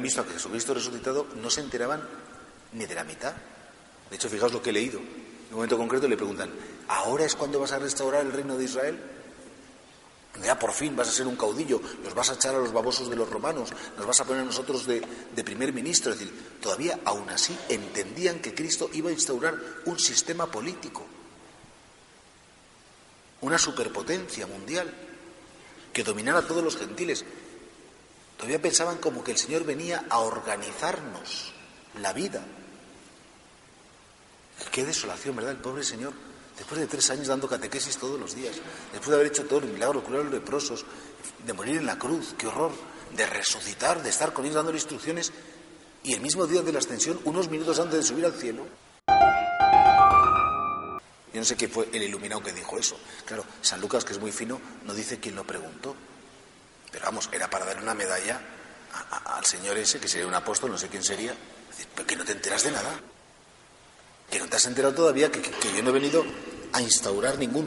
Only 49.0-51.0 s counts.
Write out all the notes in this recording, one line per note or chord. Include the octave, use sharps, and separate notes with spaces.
G5
F5
G5
G#5
G5
D6
D6
D#6
D#6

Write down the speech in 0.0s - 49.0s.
visto a Jesucristo resucitado, no se enteraban ni de la mitad. De hecho, fijaos lo que he leído. En un momento concreto le preguntan, ¿ahora es cuando vas a restaurar el reino de Israel? Ya por fin vas a ser un caudillo, los vas a echar a los babosos de los romanos, nos vas a poner a nosotros de, de, primer ministro. Es decir, todavía aún así entendían que Cristo iba a instaurar un sistema político, una superpotencia mundial que dominara a todos los gentiles. Todavía pensaban como que el Señor venía a organizarnos la vida. Qué desolación, ¿verdad? El pobre Señor, después de tres años dando catequesis todos los días, después de haber hecho todo el milagro, curar a los leprosos, de morir en la cruz, qué horror, de resucitar, de estar con ellos dándole instrucciones, y el mismo día de la ascensión, unos minutos antes de subir al cielo,